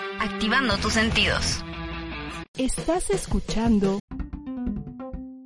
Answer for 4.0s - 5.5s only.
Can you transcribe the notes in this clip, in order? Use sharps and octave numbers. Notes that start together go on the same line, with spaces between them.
C4
D4
D4
C4
B3
G#3
D3
B3
C4
C4